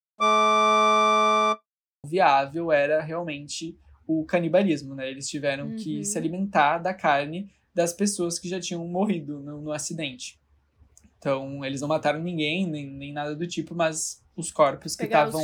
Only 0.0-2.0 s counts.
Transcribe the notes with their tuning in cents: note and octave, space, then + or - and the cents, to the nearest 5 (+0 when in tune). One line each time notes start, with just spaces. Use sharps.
A3 -45 D6 +0